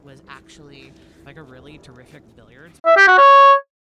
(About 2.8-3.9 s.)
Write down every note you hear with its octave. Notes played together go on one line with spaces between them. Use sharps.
E5
G4
F#4
C#5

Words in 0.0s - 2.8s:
was actually like a really terrific billiards